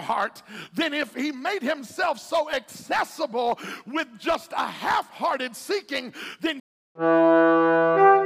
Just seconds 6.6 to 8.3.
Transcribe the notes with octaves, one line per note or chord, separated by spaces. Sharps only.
E3
G4